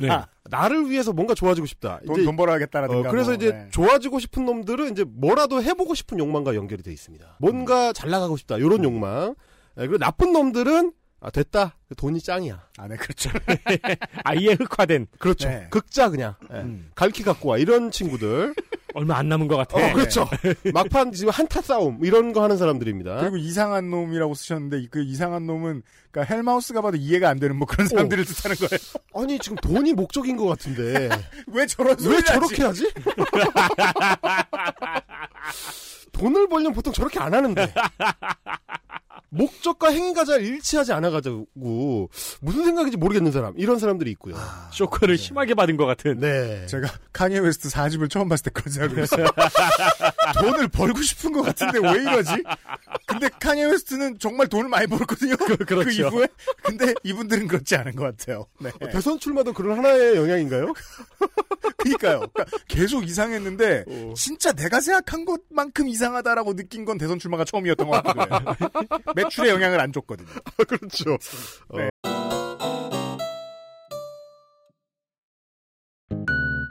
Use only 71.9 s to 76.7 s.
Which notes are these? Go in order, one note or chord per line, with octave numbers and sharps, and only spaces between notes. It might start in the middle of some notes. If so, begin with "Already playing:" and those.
A#2 G3 B3 E4 B4 E5
F4 G#4 B4 C#5 F5 C6
D#3 A3 B3 C4 A4
C2 D#4 G4 C#5 A#5 C6
E5
D5
G#2 D#3
D2 C3 F#6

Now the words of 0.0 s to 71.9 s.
네. 나를 위해서 뭔가 좋아지고 싶다. 돈, 돈 벌어야겠다라든가. 어, 그래서 뭐, 이제 네. 좋아지고 싶은 놈들은 이제 뭐라도 해보고 싶은 욕망과 연결이 돼 있습니다. 뭔가 잘 나가고 싶다. 이런 욕망. 예, 그리고 나쁜 놈들은 아 됐다. 돈이 짱이야. 아, 네, 그렇죠. 아예 흑화된 그렇죠. 네. 극자 그냥. 예. 음. 갈키 갖고 와 이런 친구들. 얼마 안 남은 것 같아. 어, 그렇죠. 막판 지금 한타 싸움 이런 거 하는 사람들입니다. 그리고 이상한 놈이라고 쓰셨는데 이- 그 이상한 놈은 그러니까 헬마우스가 봐도 이해가 안 되는 뭐 그런 사람들을 뜻하는 거예요. 아니 지금 돈이 목적인 것 같은데 왜 저런 왜 저렇게 하지? 돈을 벌려면 보통 저렇게 안 하는데 목적과 행위가 잘 일치하지 않아가지고 무슨 생각인지 모르겠는 사람 이런 사람들이 있고요. 쇼크를 심하게 받은 것 같은. 네. 제가 카니에 웨스트 4집을 처음 봤을 때 그런 생각을 했어요. 돈을 벌고 싶은 것 같은데 왜 이러지? 근데 카니에 웨스트는 정말 돈을 많이 벌었거든요. 그, 그렇죠. 이후에. 근데 이분들은 그렇지 않은 것 같아요. 네. 어, 대선 출마도 그런 하나의 영향인가요? 그니까요. 그러니까 계속 이상했는데 어. 진짜 내가 생각한 것만큼 이상하다라고 느낀 건 대선 출마가 처음이었던 것 같아요. 매출에 영향을 안 줬거든요. 그렇죠. 네.